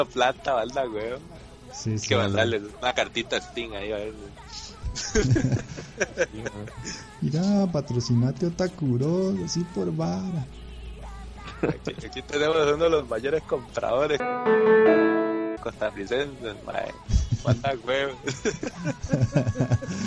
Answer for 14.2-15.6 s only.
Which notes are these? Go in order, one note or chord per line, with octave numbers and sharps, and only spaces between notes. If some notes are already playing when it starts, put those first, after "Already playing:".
Already playing: B3
A3
A3
E4